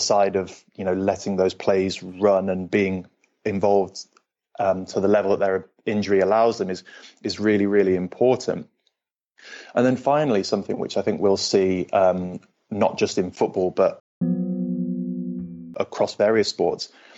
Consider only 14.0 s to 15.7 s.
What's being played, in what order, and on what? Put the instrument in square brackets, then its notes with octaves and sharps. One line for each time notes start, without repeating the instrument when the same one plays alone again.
[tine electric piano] F3 F#3 B3